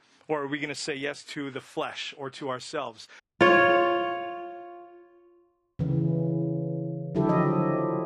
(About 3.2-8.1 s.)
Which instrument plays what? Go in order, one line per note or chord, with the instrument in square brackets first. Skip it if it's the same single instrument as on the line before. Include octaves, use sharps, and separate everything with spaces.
[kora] F4 C#5
[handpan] C#3 E3
D3 F#3 E4 G4 A4
F3 D#5